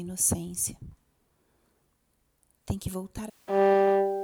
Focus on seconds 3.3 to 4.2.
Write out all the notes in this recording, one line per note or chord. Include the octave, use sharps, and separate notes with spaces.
G3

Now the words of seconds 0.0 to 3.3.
inocência, tem que voltar